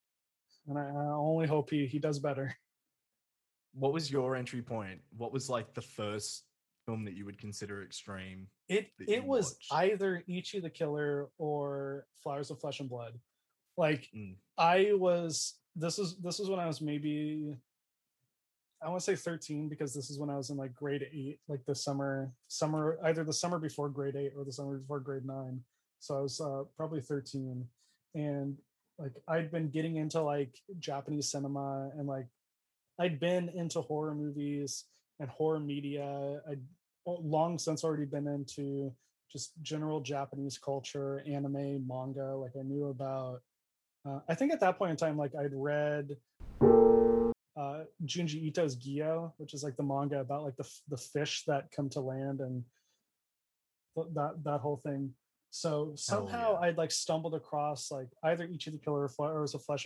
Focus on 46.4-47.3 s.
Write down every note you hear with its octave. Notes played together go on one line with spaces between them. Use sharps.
A#2 A#3 G4 A4